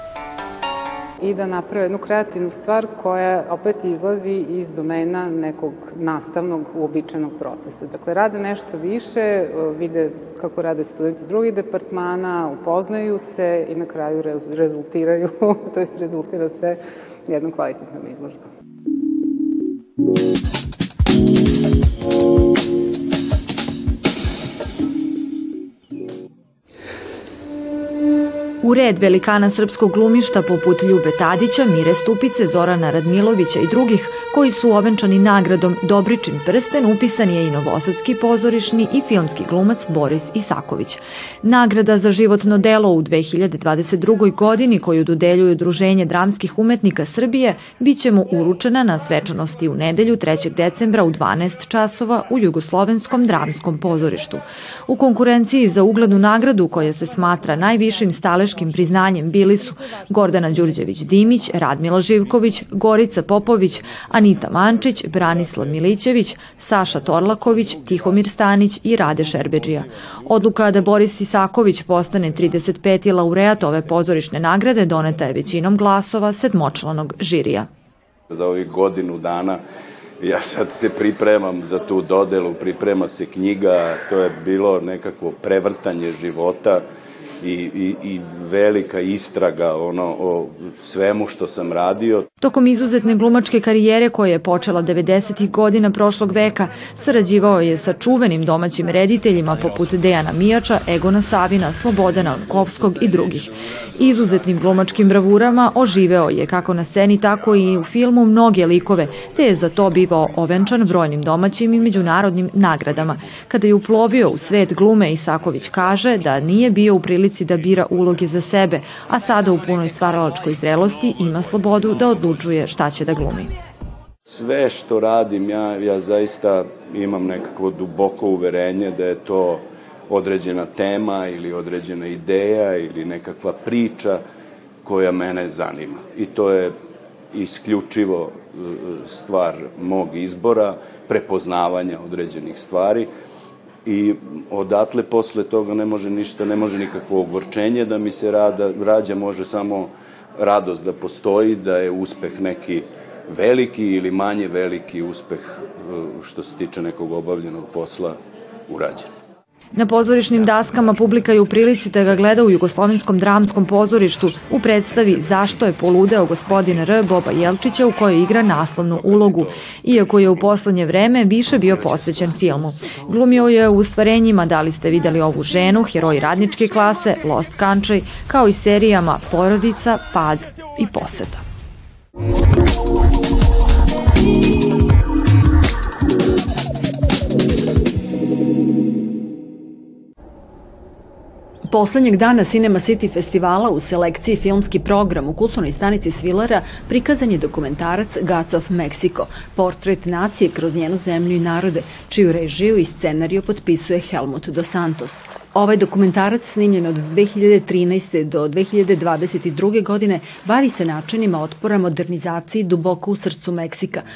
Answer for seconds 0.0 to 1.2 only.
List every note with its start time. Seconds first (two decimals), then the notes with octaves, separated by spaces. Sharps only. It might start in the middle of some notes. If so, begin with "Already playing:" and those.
Already playing: E5
0.16 D3
0.38 G3
0.62 C#4 A#5
0.85 D3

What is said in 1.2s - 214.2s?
i da naprave jednu kreativnu stvar koja opet izlazi iz domena nekog nastavnog uobičajenog procesa. Dakle, rade nešto više, vide kako rade studenti drugih departmana, upoznaju se i na kraju rezultiraju, to jest rezultira se jednom kvalitetnom izložbom. U red velikana srpskog glumišta poput Ljube Tadića, Mire Stupice, Zorana Radmilovića i drugih koji su ovenčani nagradom Dobričin prsten upisan je i novosadski pozorišni i filmski glumac Boris Isaković. Nagrada za životno delo u 2022. godini koju dodeljuju Druženje dramskih umetnika Srbije biće mu uručena na svečanosti u nedelju 3. decembra u 12 časova u Jugoslovenskom dramskom pozorištu. U konkurenciji za uglednu nagradu koja se smatra najvišim staleškim visokim priznanjem bili su Gordana Đurđević-Dimić, Radmila Živković, Gorica Popović, Anita Mančić, Branislav Milićević, Saša Torlaković, Tihomir Stanić i Rade Šerbeđija. Odluka da Boris Isaković postane 35. laureat ove pozorišne nagrade doneta je većinom glasova sedmočlanog žirija. Za ovih godinu dana ja sad se pripremam za tu dodelu, priprema se knjiga, to je bilo nekakvo prevrtanje života i, i, i velika istraga ono, o svemu što sam radio. Tokom izuzetne glumačke karijere koja je počela 90. godina prošlog veka, sarađivao je sa čuvenim domaćim rediteljima poput Dejana Mijača, Egona Savina, Slobodana Orkovskog i drugih. Izuzetnim glumačkim bravurama oživeo je kako na sceni, tako i u filmu mnoge likove, te je za to bivao ovenčan brojnim domaćim i međunarodnim nagradama. Kada je uplovio u svet glume, Isaković kaže da nije bio u prilici da bira uloge za sebe, a sada u punoj stvaralačkoj zrelosti ima slobodu da odlučuje šta će da glumi. Sve što radim, ja, ja zaista imam nekakvo duboko uverenje da je to određena tema ili određena ideja ili nekakva priča koja mene zanima. I to je isključivo e, stvar mog izbora, prepoznavanja određenih stvari i odatle posle toga ne može ništa, ne može nikakvo ogvorčenje da mi se rada, rađa, može samo radost da postoji, da je uspeh neki veliki ili manje veliki uspeh e, što se tiče nekog obavljenog posla urađen. Na pozorišnim daskama publika je u prilici da ga gleda u Jugoslovenskom dramskom pozorištu u predstavi Zašto je poludeo gospodin R. Boba Jelčića u kojoj igra naslovnu ulogu, iako je u poslednje vreme više bio posvećen filmu. Glumio je u stvarenjima Da li ste videli ovu ženu, Heroji radničke klase, Lost Country, kao i serijama Porodica, Pad i Poseta. Poslednjeg dana Cinema City festivala u selekciji filmski program u kulturnoj stanici Svilara prikazan je dokumentarac Gods of Mexico, portret nacije kroz njenu zemlju i narode, čiju režiju i scenariju potpisuje Helmut dos Santos. Ovaj dokumentarac snimljen od 2013. do 2022. godine bavi se načinima otpora modernizaciji duboko u srcu Meksika,